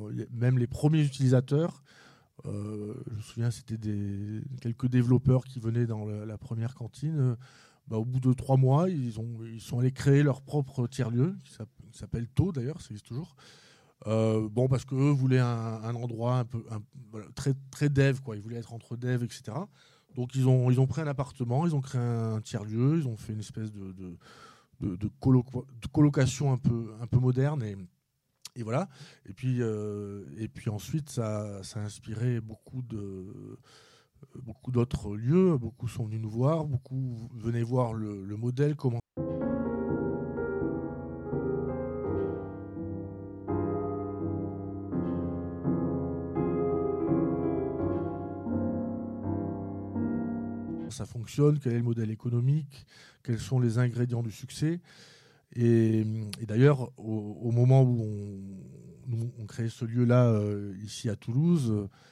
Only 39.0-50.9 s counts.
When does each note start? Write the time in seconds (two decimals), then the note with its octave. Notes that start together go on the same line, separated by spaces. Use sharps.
39.17 E2 C#3 E3 C4
39.41 A#3 C#4
39.65 G4 A#4
39.89 E2 C#3 E3 G4 A#4
40.37 G4 A#4
40.61 E2 C#3 E3
41.26 G#4
41.32 E2 C#3 E3 G4 A#4
41.68 G#4 C5
42.04 G2 E3 G4 A#4
42.76 G2 E3
43.47 G2 E3 F4 G#4
44.20 G2 E3
44.92 F2 C#3 E3
45.64 F2 C#3 E3
46.35 F2 C#3 E3 F4 G#4
46.71 E4 G4
47.00 E4
47.07 F2 C#3 E3 C#4 F4
47.43 E4 G4
47.79 G2 E3 C#4 F4
48.46 A#3
48.50 G2 E3 C4
49.23 G2 E3
49.95 G2 E3 A#3
50.68 E3